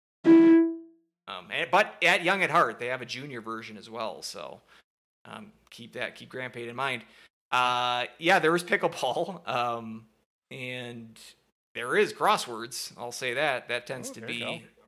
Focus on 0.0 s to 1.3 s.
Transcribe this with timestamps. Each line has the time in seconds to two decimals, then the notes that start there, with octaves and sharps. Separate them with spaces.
0.25 E4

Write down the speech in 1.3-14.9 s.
um, and, but at Young at Heart, they have a junior version as well. So, um, keep that keep Grandpaid in mind. Uh, yeah, there was pickleball, um, and there is crosswords. I'll say that that tends Oh, to be